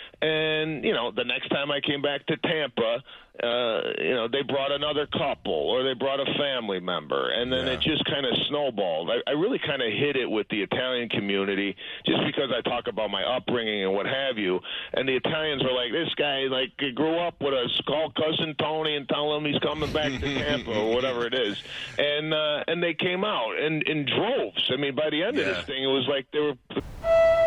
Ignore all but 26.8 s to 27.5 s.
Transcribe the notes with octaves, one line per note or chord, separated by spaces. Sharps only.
E5